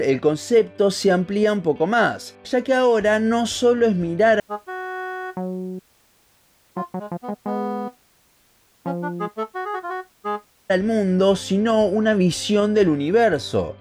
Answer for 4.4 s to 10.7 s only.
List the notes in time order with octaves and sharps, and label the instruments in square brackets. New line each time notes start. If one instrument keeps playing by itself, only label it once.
[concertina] G#3 G#4
F#4
[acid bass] F#3
[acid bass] F#3 [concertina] F4
[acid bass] F#3
[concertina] G#3
[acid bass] F3
[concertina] B3
[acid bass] G#3
[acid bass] G#3 [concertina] B3
[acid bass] F3 [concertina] C#4
[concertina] D4
G#3 G#4
A3 A4
F#4
G#4
F#4
F4
F#4
G#3 G#4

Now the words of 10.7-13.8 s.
al mundo, sino una visión del universo.